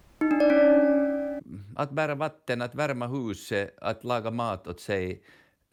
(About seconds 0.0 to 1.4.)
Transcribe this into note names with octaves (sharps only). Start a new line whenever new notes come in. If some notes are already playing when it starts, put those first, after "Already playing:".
D#4
D4
D5
C#4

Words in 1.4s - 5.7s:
att bära vatten, att värma huset, att laga mat åt sig